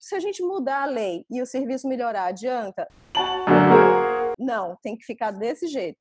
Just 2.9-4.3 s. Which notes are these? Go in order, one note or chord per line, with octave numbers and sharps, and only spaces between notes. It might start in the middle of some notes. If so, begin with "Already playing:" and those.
F#4 A5 F#7
F#2 D3 F#3 A#3
A#3 F#4 G#4 A#4 C5